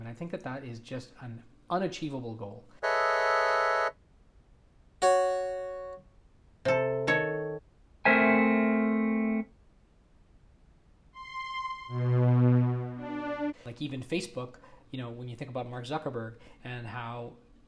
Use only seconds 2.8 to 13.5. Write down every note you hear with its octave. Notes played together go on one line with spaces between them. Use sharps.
G#4 A4 B4 C#5 D#5 E5
F#4 C#5
C3 A4
D#3 A4 C#5
A3 C4 A#4 C5 E5 G#5
C6
B2
D4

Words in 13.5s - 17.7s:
Like even Facebook, you know, when you think about Mark Zuckerberg and how